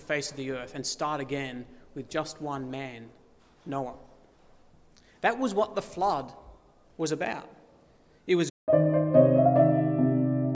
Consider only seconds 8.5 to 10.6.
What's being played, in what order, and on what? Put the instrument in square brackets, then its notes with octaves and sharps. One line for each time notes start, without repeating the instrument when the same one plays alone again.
[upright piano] D#5
D#3 C5 D5
C5 D5
C3 C#5 D#5
E5
F5
D#3 D5 E5
C3